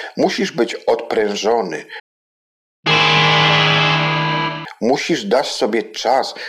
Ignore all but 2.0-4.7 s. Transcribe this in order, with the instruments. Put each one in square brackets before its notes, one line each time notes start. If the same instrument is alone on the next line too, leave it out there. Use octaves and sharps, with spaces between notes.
[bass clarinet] D#3 [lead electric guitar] D4 E4 [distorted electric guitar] G#4 C5